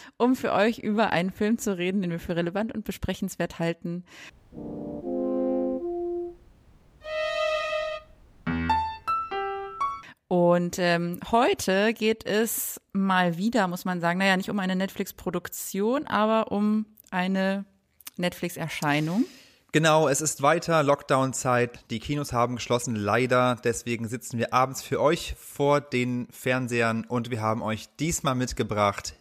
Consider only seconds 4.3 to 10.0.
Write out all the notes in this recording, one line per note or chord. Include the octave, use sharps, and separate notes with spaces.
D2 G#2 E3 G3 A#3 D4
G#3 C4 F4
F4
D#5 E5
E2
A5
E6
G4
C#6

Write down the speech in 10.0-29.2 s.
und ähm, heute geht es mal wieder, muss man sagen, naja, nicht um eine Netflix-Produktion, aber um eine Netflix-Erscheinung. Genau, es ist weiter Lockdown-Zeit. Die Kinos haben geschlossen, leider. Deswegen sitzen wir abends für euch vor den Fernsehern und wir haben euch diesmal mitgebracht